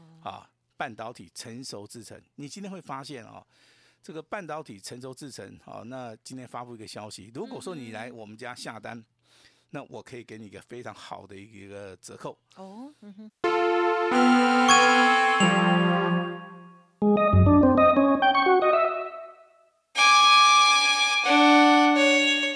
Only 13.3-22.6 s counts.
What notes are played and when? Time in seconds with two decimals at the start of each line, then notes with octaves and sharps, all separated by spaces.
13.44 F4 A4
14.11 B3 C4 A4 F6
14.69 C#6 G#6 D#7
15.40 F3 G3 F7
17.02 G#3
17.17 D#5
17.33 F#2
17.46 D4
17.63 C4
17.78 D#5
17.97 C#4
18.22 G5
18.35 C#6
18.46 F#4
18.62 D#5
18.73 E5
19.96 G#5 D6
21.25 D4 F#5
21.96 C#5